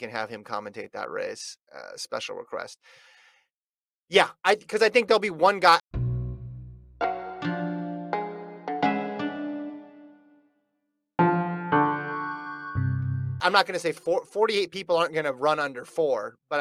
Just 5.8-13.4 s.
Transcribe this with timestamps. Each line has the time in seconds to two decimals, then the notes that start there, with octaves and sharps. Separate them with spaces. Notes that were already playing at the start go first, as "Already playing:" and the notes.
5.94 B1
7.01 F#3 F#4 F5
7.42 F3 D4
8.13 G#3
8.68 D3
8.82 G#3 C#4 G#4 B4 E5 F#5
9.19 D4
11.19 F3
11.72 D3 C#6 F#6 G6
12.75 G2 C3